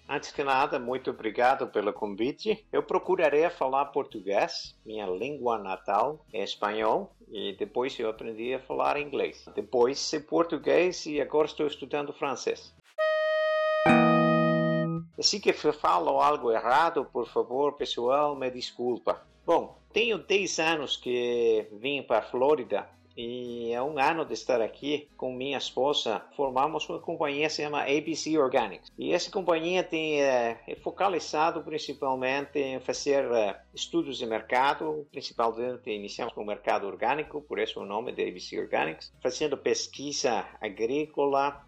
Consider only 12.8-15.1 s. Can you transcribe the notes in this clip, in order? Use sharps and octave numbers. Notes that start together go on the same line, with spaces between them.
D#5
E3 A#3 F#5 G5 D#6